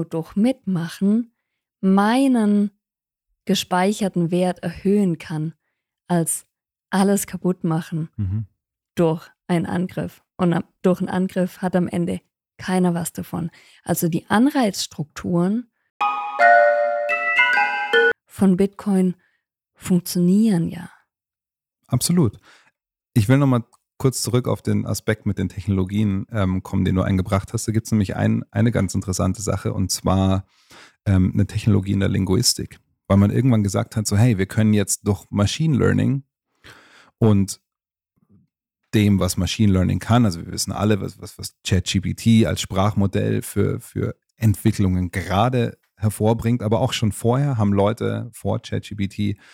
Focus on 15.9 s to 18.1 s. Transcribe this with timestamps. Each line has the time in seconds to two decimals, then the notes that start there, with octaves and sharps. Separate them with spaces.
16.01 G#5 B5 C#6 D#6
16.39 D5 F5 F6 F#6 A#6
17.09 E6 B6 E7
17.36 B5 F#6 C7 E7 F7
17.53 G#5 G6
17.93 A#4 F6 F#6 A6 G7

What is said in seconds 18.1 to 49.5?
von Bitcoin funktionieren ja. Absolut. Ich will nochmal kurz zurück auf den Aspekt mit den Technologien ähm, kommen, den du eingebracht hast. Da gibt es nämlich ein, eine ganz interessante Sache und zwar ähm, eine Technologie in der Linguistik, weil man irgendwann gesagt hat, so hey, wir können jetzt durch Machine Learning und dem, was Machine Learning kann, also wir wissen alle, was, was, was ChatGPT als Sprachmodell für, für Entwicklungen gerade hervorbringt, aber auch schon vorher haben Leute vor ChatGPT,